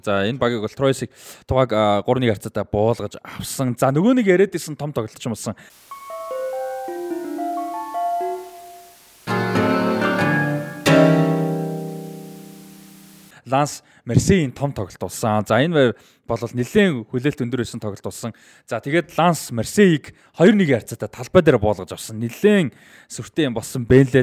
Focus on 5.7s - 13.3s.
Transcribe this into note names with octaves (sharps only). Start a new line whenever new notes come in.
C#6
E5
C5
G5
F4
E4
D4
F5
C#6
A5
F5
F#4
A#2 F#3 F4 G#4
A2 C4 A4 D#5
D4 G4 F5 G5 D6
D3 F3 B3 D5 G#5
D#3 E3 G3 C#4 E4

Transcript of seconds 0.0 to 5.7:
За энэ багийг бол Troyes-ыг тугааг 3-1 харьцаатай буулгаж авсан. За нөгөө нэг яриад исэн том тоглолт ч юм болсон.